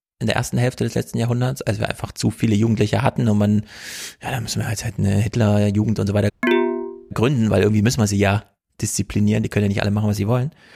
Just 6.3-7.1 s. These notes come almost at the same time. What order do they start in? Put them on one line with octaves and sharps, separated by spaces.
B3 F4 G4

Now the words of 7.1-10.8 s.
gründen, weil irgendwie müssen wir sie ja disziplinieren, die können ja nicht alle machen, was sie wollen.